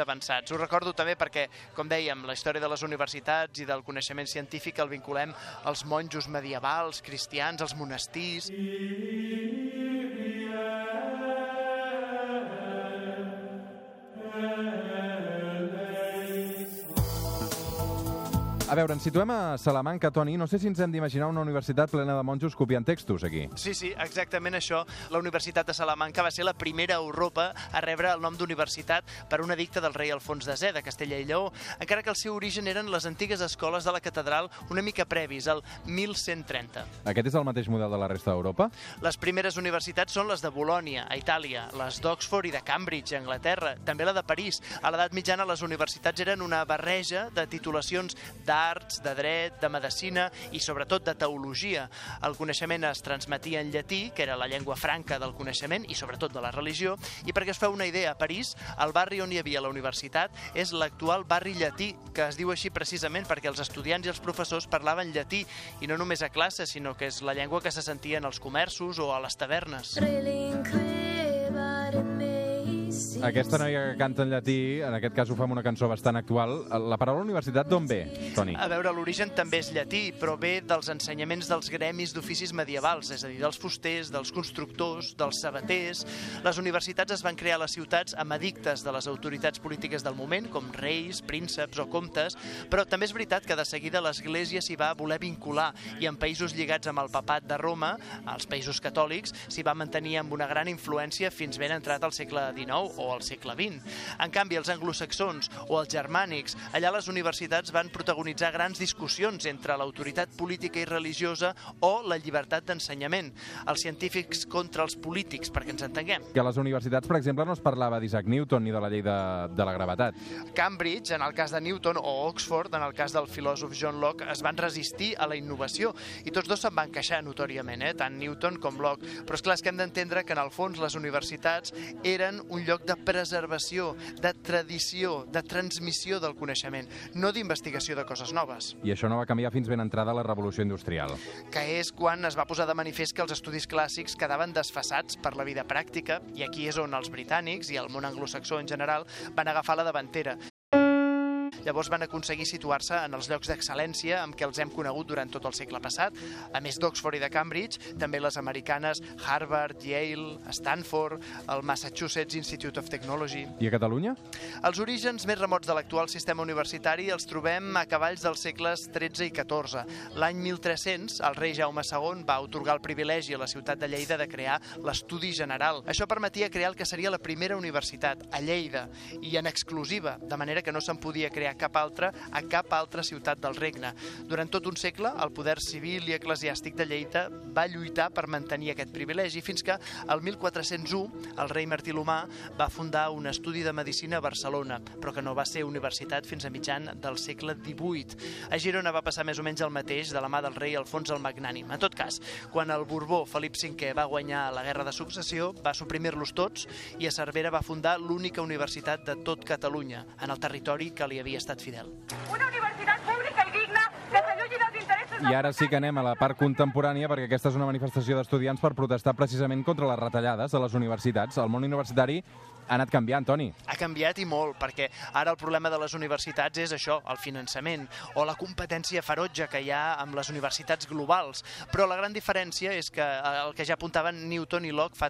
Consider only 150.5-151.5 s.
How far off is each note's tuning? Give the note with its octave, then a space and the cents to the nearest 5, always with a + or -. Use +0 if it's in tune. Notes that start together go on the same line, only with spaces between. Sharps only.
C#4 +30